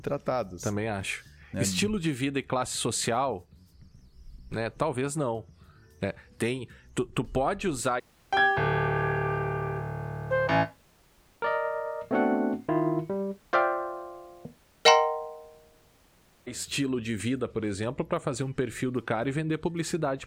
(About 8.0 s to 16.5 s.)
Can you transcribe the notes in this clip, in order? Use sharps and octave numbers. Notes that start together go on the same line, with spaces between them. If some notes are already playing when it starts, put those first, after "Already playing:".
G4 G5 G#6
D1
C5
A1 G#5
A#4 D5 D#5
A3 B3 C4 D4 F#4 F#5
D#3 E4 F4
G3
F4 C5 D5 E5 F5 G5
A#4 D#5 F#5 G5 A#5 C6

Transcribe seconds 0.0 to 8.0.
tratadas. Também acho. É. Estilo de vida e classe social, né? Talvez não. É, tem, tu, tu, pode usar